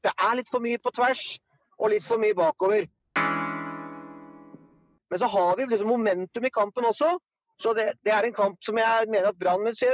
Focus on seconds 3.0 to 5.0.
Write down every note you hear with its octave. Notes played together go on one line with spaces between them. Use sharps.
E3 G#3 C#4 D4